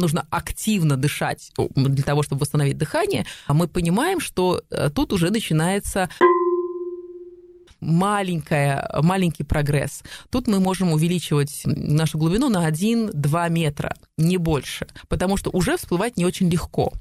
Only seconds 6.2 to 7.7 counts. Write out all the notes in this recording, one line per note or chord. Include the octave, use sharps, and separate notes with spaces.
F4 F#4